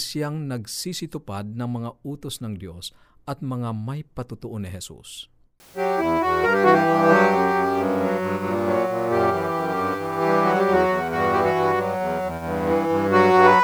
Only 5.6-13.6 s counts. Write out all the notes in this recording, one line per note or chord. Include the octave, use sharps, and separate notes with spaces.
F#3 G4
E2 E4
E2 F#4
G2 A#4
G4
E3 F#4
G4
G2
F#3
F#2
F#2
G2
F#3
G2
A#2
F#3
A#2
F#2 G4
E3
F#2
G2
E3
G2
F#3 F#4
G4
E2
F#4
E2
G2 F#4
E3 G4
F#4
G2
F#3
E2
E2
G2
E3
G2
F#3 F#4
G2
B4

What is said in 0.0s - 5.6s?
siyang nagsisitupad ng mga utos ng Diyos at mga may patutuo ni Jesus.